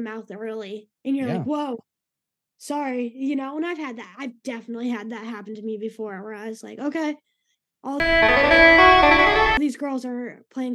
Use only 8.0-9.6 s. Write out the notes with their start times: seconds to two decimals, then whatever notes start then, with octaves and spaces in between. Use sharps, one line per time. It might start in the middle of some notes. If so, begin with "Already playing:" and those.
Already playing: E4
8.22 A3
8.28 B3
8.36 C#4
8.43 D4
8.51 E4
8.78 F#4
9.03 D4
9.11 E4
9.19 F#4
9.26 G#4
9.35 A4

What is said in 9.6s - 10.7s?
these girls are playing